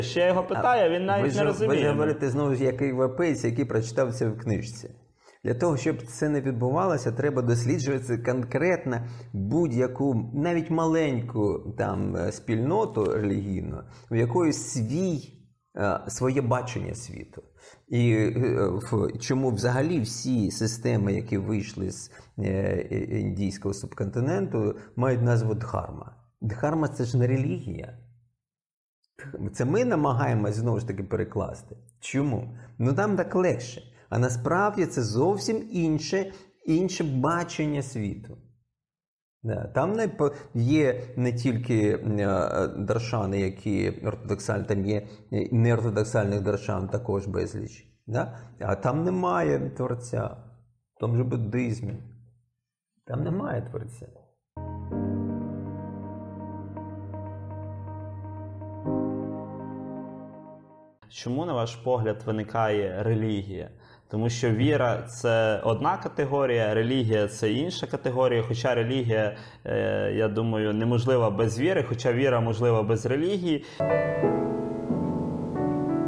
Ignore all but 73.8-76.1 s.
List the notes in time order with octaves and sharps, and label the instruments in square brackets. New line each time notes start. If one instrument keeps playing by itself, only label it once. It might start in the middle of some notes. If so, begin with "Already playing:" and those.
Already playing: [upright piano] G#1 F#2 D3 C#5 E5
B4 D5
C#2 B2 A3 E4 G#4
F#1 E2 D3 F#3 A3
E1 E2 C#3 F#3 D4 F#4
E4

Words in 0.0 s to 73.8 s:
Ще я його питаю, а він навіть ви не розуміє. Ви ж говорите знову ж як європейці, який прочитав це в книжці. Для того, щоб це не відбувалося, треба досліджувати конкретно будь-яку, навіть маленьку там спільноту релігійну, в якої свій. Е, Своє бачення світу. І е, чому взагалі всі системи, які вийшли з е, індійського субконтиненту, мають назву Дхарма. Дхарма це ж не релігія. Це ми намагаємось знову ж таки перекласти. Чому? Ну там так легше. А насправді це зовсім інше, інше бачення світу. Там не є не тільки е, даршани, які ортодоксальні, там є е, неортодоксальних даршан також безліч. Да? А там немає творця. В тому ж буддизмі. Там немає творця. Чому, на ваш погляд, виникає релігія? Тому що віра це одна категорія, релігія це інша категорія. Хоча релігія, е, я думаю, неможлива без віри, хоча віра можлива без релігії.